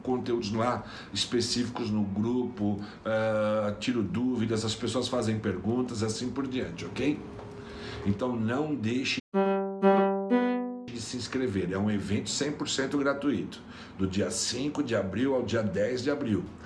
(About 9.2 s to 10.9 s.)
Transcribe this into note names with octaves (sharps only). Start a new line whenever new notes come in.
G3
G3
B3